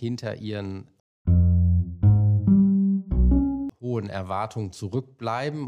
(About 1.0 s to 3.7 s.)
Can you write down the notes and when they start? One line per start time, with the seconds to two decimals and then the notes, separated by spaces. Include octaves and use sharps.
1.27 F2
2.03 G#2
2.47 G3
3.11 B1
3.31 C#4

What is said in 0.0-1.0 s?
hinter ihren